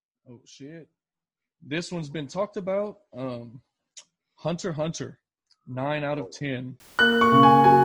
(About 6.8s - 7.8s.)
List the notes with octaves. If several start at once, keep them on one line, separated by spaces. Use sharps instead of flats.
A#3 F#6
C#6
C#3
G#5
F#3 G#5